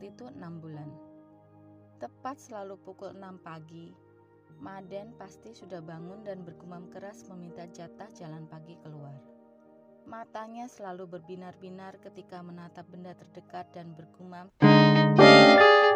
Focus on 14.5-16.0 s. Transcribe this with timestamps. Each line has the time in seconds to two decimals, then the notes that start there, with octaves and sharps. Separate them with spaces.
14.62 D3 G#3 D#4
15.18 A3 C#4 D4 G4 D5 D#5 F5
15.58 G#4 D#6 A6